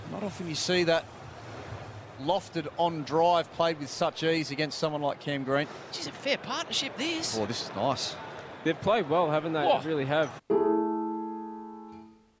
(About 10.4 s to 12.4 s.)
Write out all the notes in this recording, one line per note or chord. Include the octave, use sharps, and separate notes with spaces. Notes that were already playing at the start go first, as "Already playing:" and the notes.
A3 E4 G#4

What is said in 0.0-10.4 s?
Not often you see that lofted on drive played with such ease against someone like Cam Green. Geez, a fair partnership, this. Oh, this is nice. They've played well, haven't they? Oh. They really have.